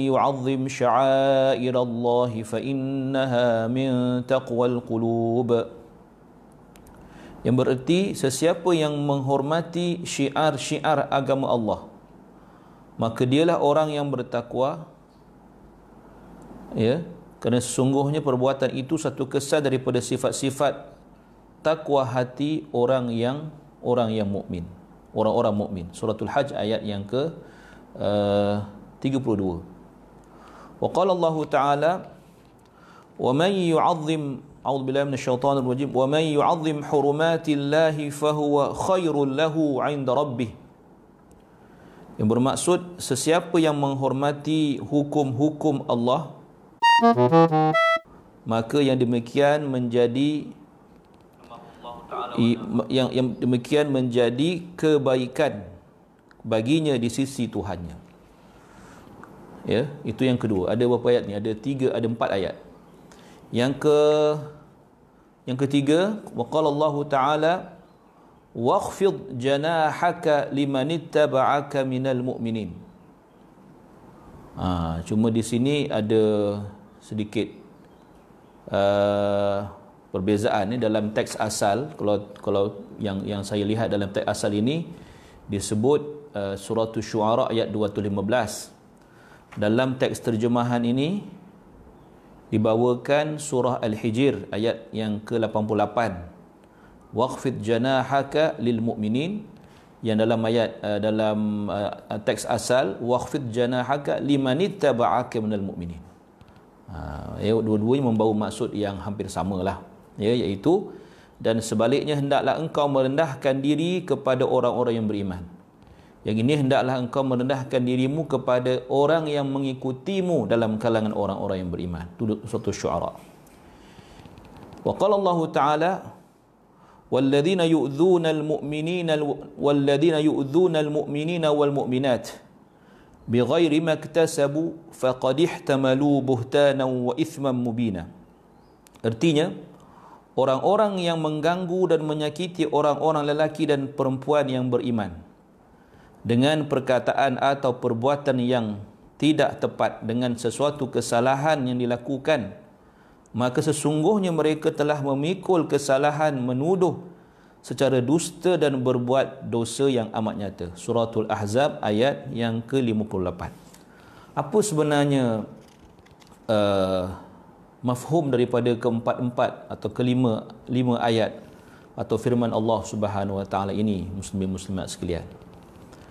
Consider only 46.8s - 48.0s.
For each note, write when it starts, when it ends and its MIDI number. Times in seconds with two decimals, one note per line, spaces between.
46.83 46.98 82
47.02 47.11 58
47.15 47.26 47
47.31 47.45 52
47.51 47.70 51
47.74 47.96 76